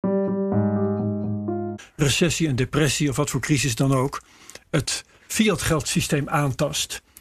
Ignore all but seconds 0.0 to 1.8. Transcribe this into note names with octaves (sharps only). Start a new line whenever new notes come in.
G3
G3
G#2
G4
G#2
G#2
F4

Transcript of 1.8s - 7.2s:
recessie, een depressie of wat voor crisis dan ook, het fiat geldsysteem aantast.